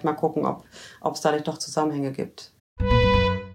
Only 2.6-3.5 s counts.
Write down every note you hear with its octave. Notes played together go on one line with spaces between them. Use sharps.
G2 B4
A#2
F#2
F#2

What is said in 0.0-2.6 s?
mal gucken, ob es da nicht doch Zusammenhänge gibt.